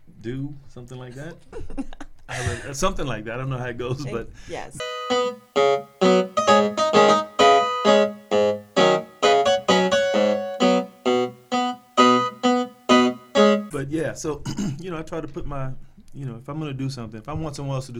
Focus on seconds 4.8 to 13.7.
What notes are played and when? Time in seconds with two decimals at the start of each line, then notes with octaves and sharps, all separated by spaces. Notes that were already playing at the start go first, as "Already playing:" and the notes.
Already playing: B4 D#5
5.10 B3
5.56 C#3
6.02 F#3 B3
6.37 D#5
6.47 G#2 G#4 C#5
6.78 D#4
6.93 D#3 G#3 C#4
7.08 D#4
7.39 C#3 B4 D#5
7.85 G#3 C#4
8.32 G#2
8.77 D#3 F#3 C#4
9.23 C#3 B4 D#5
9.46 C#5 F#5
9.69 F#3 C#4 B4 D#5
9.92 C#5 F#5
10.14 G#2
10.60 F#3 B3
11.06 B2
11.52 B3
11.98 B2 B4 D#5
12.44 B3
12.89 B2 B4 D#5
13.35 G#3 C#4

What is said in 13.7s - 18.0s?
but yeah. So you know, I try to put my. You know, if I'm going to do something, if I want someone else to do